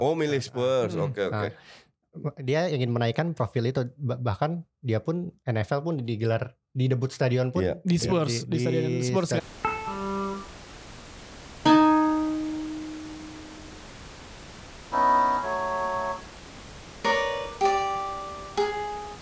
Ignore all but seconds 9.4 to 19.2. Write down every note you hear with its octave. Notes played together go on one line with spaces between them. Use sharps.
A4
G3
D#4 G#5 A5
B3 C#4 D#4 E4
F#3 A3 C#5
A#4 B4 C#5 D5
G4 D5
G#4